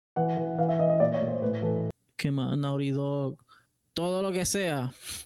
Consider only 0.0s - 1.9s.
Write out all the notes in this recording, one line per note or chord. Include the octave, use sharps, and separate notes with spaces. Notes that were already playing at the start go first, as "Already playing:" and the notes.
E3 F#5
E3
E3 F5
E5
E3 D#5
D#5
A#2 D5
C#5
A#2
C5
A2 B4
E3 A4